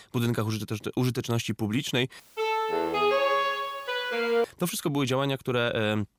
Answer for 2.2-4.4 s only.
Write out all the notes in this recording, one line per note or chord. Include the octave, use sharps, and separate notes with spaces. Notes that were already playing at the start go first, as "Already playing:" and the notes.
A4
E2
G#4
C#5
B4
A#3